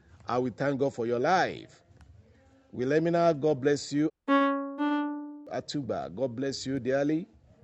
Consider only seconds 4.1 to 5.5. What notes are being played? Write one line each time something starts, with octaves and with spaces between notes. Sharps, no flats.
C#4
D4